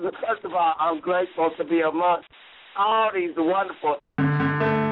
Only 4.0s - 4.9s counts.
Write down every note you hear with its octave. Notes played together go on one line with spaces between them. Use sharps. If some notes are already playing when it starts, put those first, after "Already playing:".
D3
D3
A3